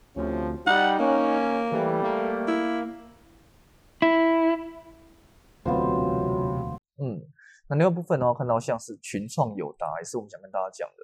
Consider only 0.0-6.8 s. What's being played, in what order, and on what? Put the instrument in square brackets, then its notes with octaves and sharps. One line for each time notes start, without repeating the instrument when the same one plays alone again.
[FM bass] D2 [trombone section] C3 F3 [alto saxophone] C#4
[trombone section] G3 [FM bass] D#4 [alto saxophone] F#5
[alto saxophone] A#3 [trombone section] C#4
[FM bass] E3 [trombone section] G3 A3
[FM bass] A#3
[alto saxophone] E4
[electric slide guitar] E4
[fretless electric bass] E1 D2 [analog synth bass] C3 [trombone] F#3 [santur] B3 F4 C5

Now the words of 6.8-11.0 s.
嗯。那另外部分的话，看到像是群创友达，也是我们想跟大家讲的。